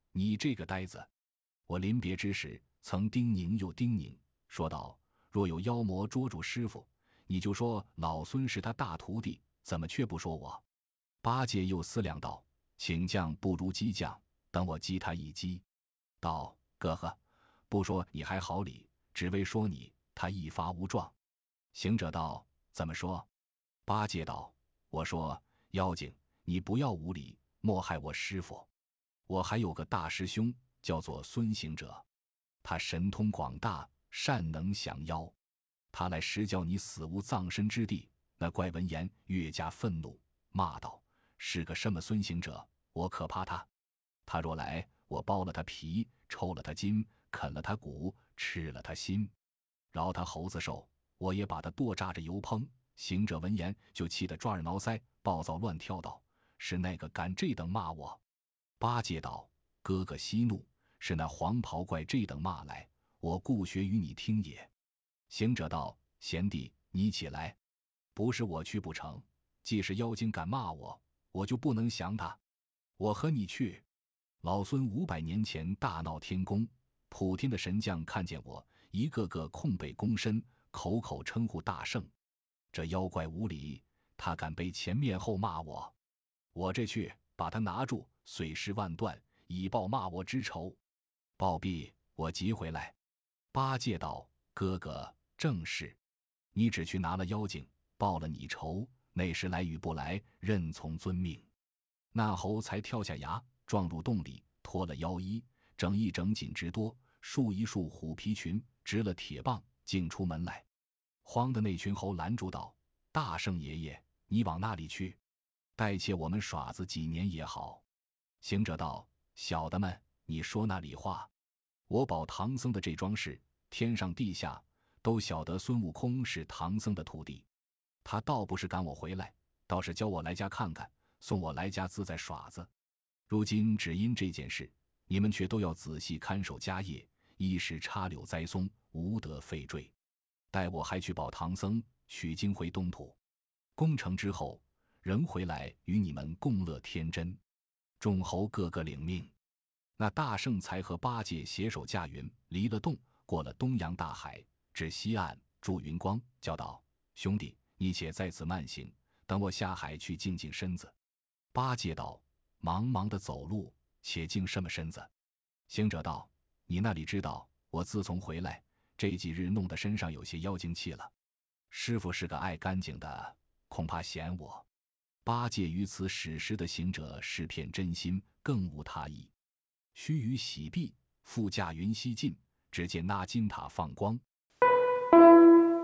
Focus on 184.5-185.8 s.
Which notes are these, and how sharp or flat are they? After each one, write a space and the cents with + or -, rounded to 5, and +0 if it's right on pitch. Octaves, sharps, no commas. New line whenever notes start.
B4 +5
E4 +30